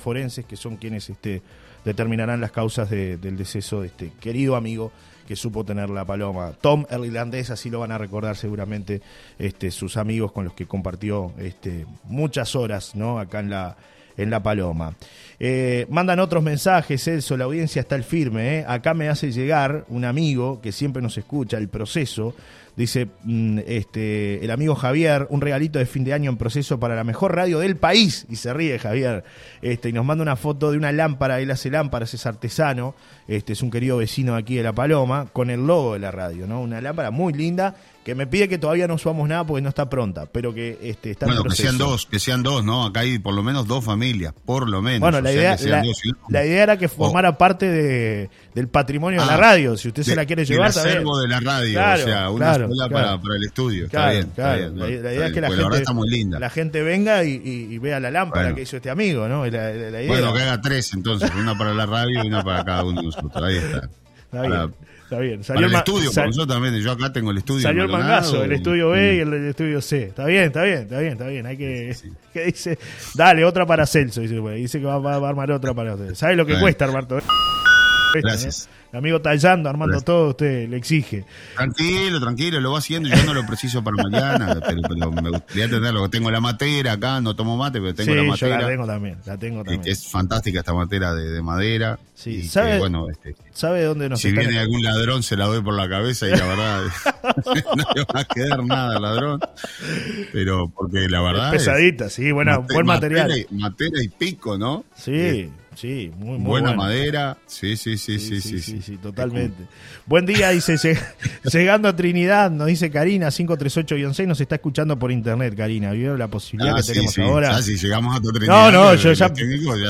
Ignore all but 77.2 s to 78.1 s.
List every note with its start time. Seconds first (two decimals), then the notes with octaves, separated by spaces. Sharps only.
77.29 D#6
77.66 F#6